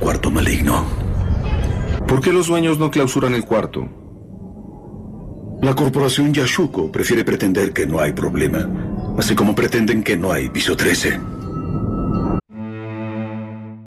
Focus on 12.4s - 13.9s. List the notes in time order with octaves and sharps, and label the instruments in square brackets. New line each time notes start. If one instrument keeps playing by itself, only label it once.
[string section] A2